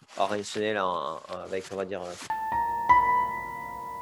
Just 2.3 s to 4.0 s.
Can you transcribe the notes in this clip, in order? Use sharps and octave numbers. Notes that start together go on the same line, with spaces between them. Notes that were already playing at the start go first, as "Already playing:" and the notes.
Already playing: A5
A#5
B5